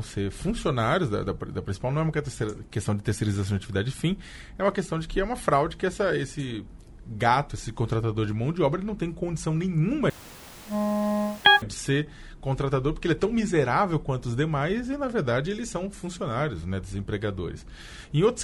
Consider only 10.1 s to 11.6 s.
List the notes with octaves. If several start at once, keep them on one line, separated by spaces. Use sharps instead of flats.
G#3
G4 G#5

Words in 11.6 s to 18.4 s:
de ser contratador, porque ele é tão miserável quanto os demais e, na verdade, eles são funcionários, né, desempregadores. Em outros